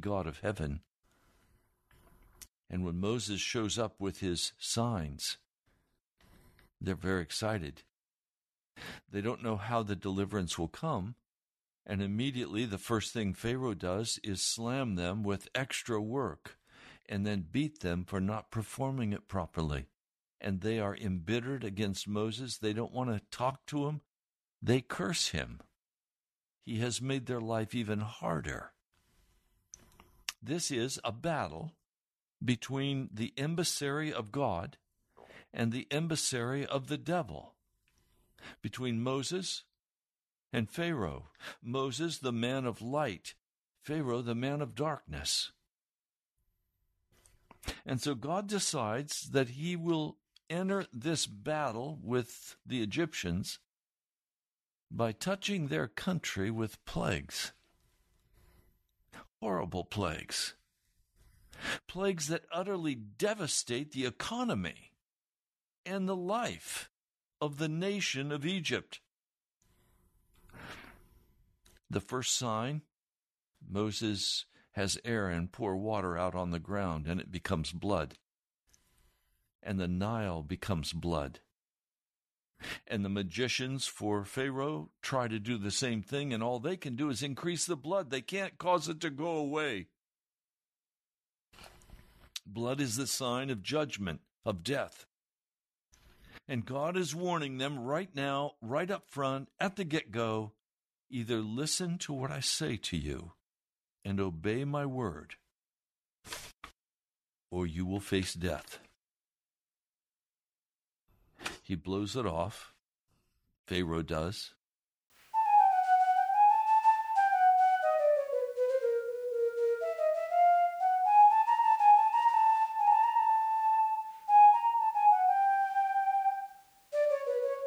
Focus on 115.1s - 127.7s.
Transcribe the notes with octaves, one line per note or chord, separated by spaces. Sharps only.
A5
G#5
G5
F#5
F#5
F#5
G5
G#5
A5
A5
A5
G5
F#5
F#5
D#5
D5
C#5
B4
B4
C5
A#4
B4
A#4
A#4
E5
D#5
E5
F5
F#5
G#5
A5
A#5
A5
G#5
A5
A#5
A#5
A5
G#5
A#5
A5
A#5
A5
G#5
A#5
A5
G#5
F#5
G5
D5
C#5
B4
C#5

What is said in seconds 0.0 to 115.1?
God of heaven. And when Moses shows up with his signs, they're very excited. They don't know how the deliverance will come, and immediately the first thing Pharaoh does is slam them with extra work and then beat them for not performing it properly. And they are embittered against Moses. They don't want to talk to him. They curse him. He has made their life even harder. This is a battle between the emissary of God and the emissary of the devil, between Moses and Pharaoh, Moses the man of light, Pharaoh the man of darkness. And so God decides that he will enter this battle with the Egyptians by touching their country with plagues. Horrible plagues. Plagues that utterly devastate the economy and the life of the nation of Egypt. The first sign Moses has Aaron pour water out on the ground and it becomes blood. And the Nile becomes blood. And the magicians for Pharaoh try to do the same thing, and all they can do is increase the blood. They can't cause it to go away. Blood is the sign of judgment, of death. And God is warning them right now, right up front, at the get go either listen to what I say to you and obey my word, or you will face death. He blows it off, Pharaoh does,